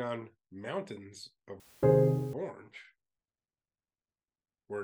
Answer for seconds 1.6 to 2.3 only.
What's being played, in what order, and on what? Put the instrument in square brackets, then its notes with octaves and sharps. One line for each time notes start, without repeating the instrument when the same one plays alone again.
[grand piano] C3 D#3 G#4 C5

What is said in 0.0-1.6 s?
on mountains of